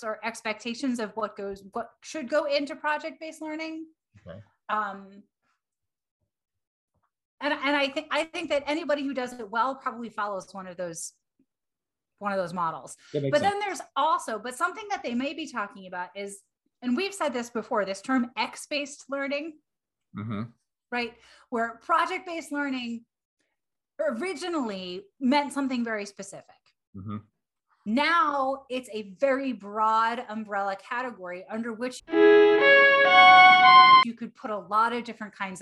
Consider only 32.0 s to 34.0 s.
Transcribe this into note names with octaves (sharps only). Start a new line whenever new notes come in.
E4 G#4
C#5
F#5 C#6
C6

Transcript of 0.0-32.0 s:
or expectations of what goes what should go into project based learning Okay. um and, and i think i think that anybody who does it well probably follows one of those one of those models but sense. then there's also but something that they may be talking about is and we've said this before this term x based learning Mhm. right? Where project based learning originally meant something very specific. Mhm. Now it's a very broad umbrella category under which